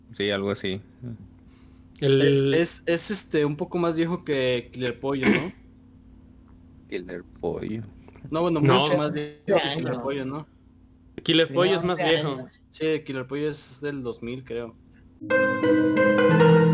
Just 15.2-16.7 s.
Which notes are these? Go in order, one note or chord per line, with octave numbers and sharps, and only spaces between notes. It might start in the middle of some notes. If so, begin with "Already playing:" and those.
Already playing: C4 D#4
G#3 C5
D#4 B4
G#3 C5
B4
E3 A4
A#4